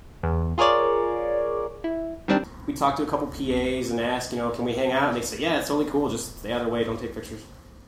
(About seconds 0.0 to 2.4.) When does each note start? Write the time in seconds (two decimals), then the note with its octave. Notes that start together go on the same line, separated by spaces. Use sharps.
0.23 E2
0.58 F4 G#4 A#4 C#5 D5
1.84 E4
2.28 D#3 G3 C4 D4